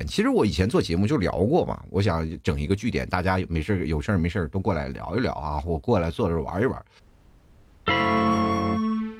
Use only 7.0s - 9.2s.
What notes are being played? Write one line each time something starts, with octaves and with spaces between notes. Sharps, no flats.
F#2 A3 E4 A4 C5 F5 B5 C#6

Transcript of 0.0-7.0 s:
其实我以前做节目就聊过嘛，我想整一个据点，大家没事有事儿没事儿都过来聊一聊啊，我过来坐着玩一玩，